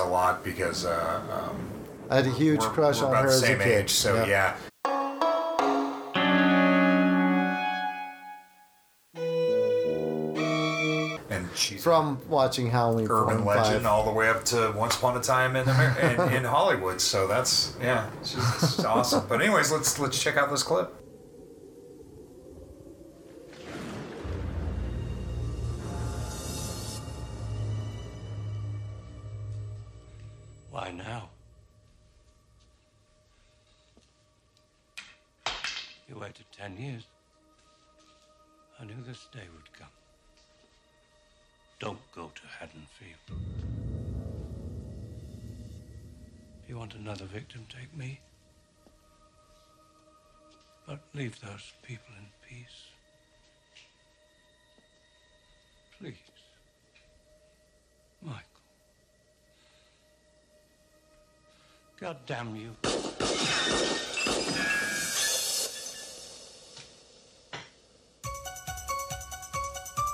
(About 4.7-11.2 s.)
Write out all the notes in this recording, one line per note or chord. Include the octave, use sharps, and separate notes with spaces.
C#4
E4
C#3
F#3 C#4 D4 C#5 D#5 G#5
F#5 G#5
E3 B4
A2
D#2
D#3 E5 C#6 D6
D#3